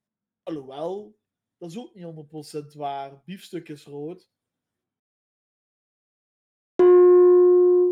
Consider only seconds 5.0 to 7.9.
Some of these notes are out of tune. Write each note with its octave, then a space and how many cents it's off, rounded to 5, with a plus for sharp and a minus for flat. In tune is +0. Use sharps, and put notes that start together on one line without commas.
F4 +45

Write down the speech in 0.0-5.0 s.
Alhoewel, dat is ook niet 100% waar. Biefstuk is rood.